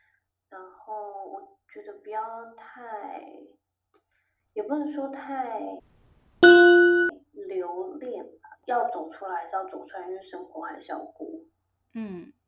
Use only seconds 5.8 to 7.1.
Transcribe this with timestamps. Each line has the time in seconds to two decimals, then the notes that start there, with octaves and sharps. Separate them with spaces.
6.43 F4 F#6